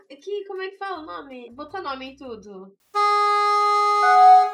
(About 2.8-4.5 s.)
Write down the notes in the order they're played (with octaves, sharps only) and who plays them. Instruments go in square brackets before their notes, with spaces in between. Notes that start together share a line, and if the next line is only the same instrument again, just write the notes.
[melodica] G#4
[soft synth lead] F#5